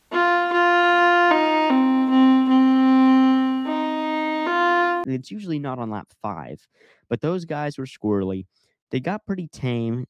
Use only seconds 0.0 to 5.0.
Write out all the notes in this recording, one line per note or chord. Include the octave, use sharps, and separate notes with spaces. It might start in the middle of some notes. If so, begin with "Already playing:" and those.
F4
F4
D#4
C4
C4
C4
D#4
F4